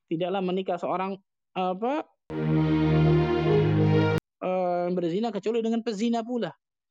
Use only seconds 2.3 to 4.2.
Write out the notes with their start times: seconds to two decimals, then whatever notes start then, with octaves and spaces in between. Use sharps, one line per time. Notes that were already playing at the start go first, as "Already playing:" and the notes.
Already playing: D#2 D#3
2.51 D#4
2.82 D#2 D#3 F4
3.44 G#2 D#3 G#4
3.76 A#4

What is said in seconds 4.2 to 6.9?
uh, berzina kecuali dengan pezina pula.